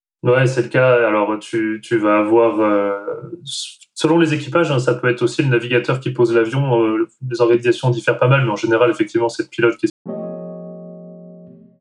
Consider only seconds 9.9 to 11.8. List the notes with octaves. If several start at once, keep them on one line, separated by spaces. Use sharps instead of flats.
F3 A3 B3 G4 C#5 D#5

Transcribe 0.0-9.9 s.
Ouais, c'est le cas. Alors, tu, tu vas avoir Selon les équipages, hein, ça peut être aussi le navigateur qui pose l'avion. Euh, les organisations diffèrent pas mal, mais en général, effectivement, c'est le pilote qui est